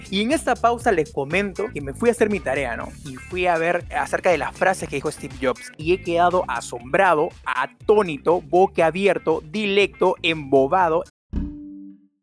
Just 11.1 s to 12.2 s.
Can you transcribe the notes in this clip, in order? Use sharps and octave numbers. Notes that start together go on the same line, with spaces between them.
G3 D4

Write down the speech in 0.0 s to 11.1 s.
Y en esta pausa les comento que me fui a hacer mi tarea, ¿no? Y fui a ver acerca de las frases que dijo Steve Jobs. Y he quedado asombrado, atónito, boquiabierto, dilecto, embobado.